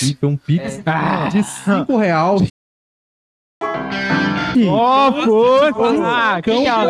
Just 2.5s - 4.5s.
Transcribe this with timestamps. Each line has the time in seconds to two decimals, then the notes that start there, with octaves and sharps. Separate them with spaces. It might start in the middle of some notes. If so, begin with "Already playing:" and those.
3.61 E4 G#4 C#6
3.74 C2
3.92 G3
4.09 F2 D3 E3
4.37 B1 F5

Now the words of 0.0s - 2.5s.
aqui. Foi um Pix Ah. de 5 real.